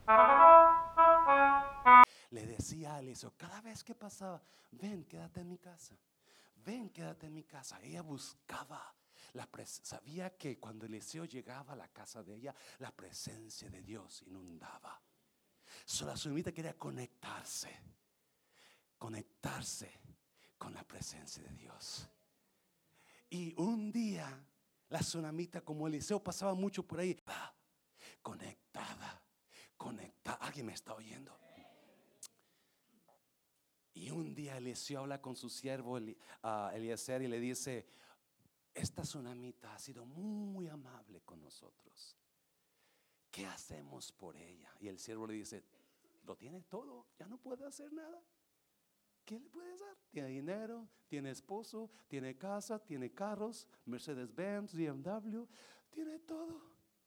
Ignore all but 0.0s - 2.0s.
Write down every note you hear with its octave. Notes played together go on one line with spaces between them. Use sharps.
A3
B3
C#4
E4
E4
C#4
B3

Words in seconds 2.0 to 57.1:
le decía a Eliseo, cada vez que pasaba, ven, quédate en mi casa ven, quédate en mi casa. Ella buscaba la sabía que cuando Eliseo llegaba a la casa de ella, la presencia de Dios inundaba. Solo la sunamita quería conectarse, conectarse con la presencia de Dios. Y un día, la tsunamita, como Eliseo pasaba mucho por ahí, conectada, conectada. ¿Alguien me está oyendo? Y un día Eliseo habla con su siervo Eliezer y le dice, esta tsunamita ha sido muy amable con nosotros. ¿Qué hacemos por ella? Y el siervo le dice, lo tiene todo, ya no puede hacer nada. ¿Qué le puede dar? Tiene dinero, tiene esposo, tiene casa, tiene carros, Mercedes-Benz, BMW, tiene todo.